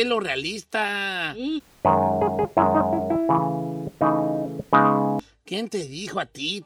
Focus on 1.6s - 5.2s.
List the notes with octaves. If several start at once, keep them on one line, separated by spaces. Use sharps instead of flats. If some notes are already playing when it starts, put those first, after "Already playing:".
F#2 D#3 G#3 B4
G#4
G#4
F#2 D#3 G#3 E4
D#4
E4
E4
C#3 E3 A3
C#3 E3 A3 D#4
C#3 G#3 B3 D#4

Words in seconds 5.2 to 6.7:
¿Quién te dijo a ti,